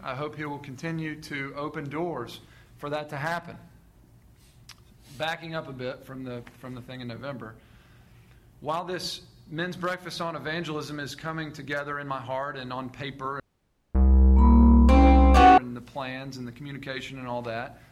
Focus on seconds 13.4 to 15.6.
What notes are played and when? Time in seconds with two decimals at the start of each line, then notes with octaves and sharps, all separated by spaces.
13.95 C2
14.36 A#3 B5
14.89 C4 C#4 E4
15.34 B3 C#4 E4 F#4 G4